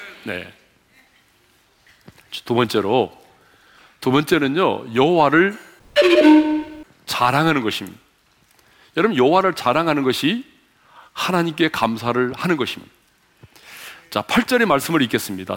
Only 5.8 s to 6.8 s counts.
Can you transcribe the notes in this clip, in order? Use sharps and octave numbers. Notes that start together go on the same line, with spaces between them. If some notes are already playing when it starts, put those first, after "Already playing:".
D5
F#4
F4
D#5
D#4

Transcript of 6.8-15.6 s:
자랑하는 것입니다. 여러분 여호와를 자랑하는 것이 하나님께 감사를 하는 것입니다. 자, 8절의 말씀을 읽겠습니다.